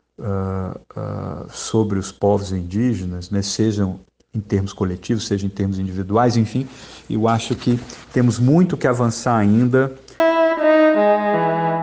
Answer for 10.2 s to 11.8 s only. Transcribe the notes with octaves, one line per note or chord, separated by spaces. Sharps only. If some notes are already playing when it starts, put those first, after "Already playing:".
Already playing: E4
D#4
G#3
E3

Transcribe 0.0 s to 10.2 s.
uh, uh, sobre os povos indígenas, né, sejam em termos coletivos, seja em termos individuais, enfim, eu acho que temos muito que avançar ainda